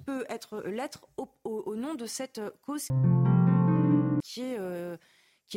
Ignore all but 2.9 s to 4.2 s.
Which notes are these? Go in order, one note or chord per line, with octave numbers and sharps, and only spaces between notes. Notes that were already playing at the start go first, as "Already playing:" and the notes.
Already playing: C3 C4
F3 A3
G3 A#3
A3 C4
D#4
D4
C4
A#3 D4